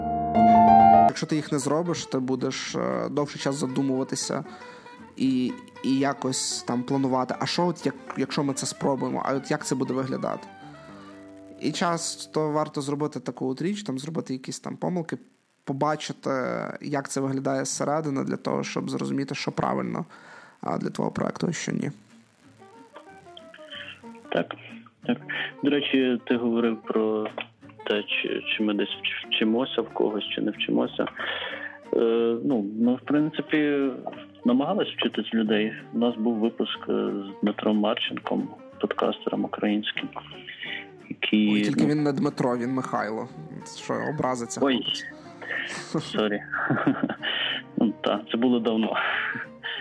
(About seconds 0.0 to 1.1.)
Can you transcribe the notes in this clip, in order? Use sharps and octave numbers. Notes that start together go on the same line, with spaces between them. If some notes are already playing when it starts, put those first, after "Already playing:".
Already playing: D#2 D#3 A3 F5
A2 A3 F5
A5
G5
F5
D#5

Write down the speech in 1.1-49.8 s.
якщо ти їх не зробиш, ти будеш а, довший час задумуватися і і якось там планувати. А що, от як, якщо ми це спробуємо, а от як це буде виглядати? І часто варто зробити таку от річ, там зробити якісь там помилки, побачити, як це виглядає зсередини, для того, щоб зрозуміти, що правильно для твого проекту, а що ні. Так. так. До речі, ти говорив про те, чи чи ми десь вчимося в когось, чи не вчимося. Е, Ну, ми, в принципі, намагалися вчитись людей. У нас був випуск з Дмитром Марченком, подкастером українським який... Ой, Тільки ну... він не Дмитро, він Михайло. Що образиться. Ой, сорі. ну, Так, це було давно.